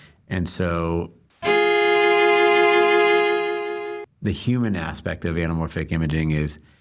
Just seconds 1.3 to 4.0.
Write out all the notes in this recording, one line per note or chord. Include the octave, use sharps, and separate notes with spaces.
F4 G#4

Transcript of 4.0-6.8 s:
the human aspect of anamorphic imaging is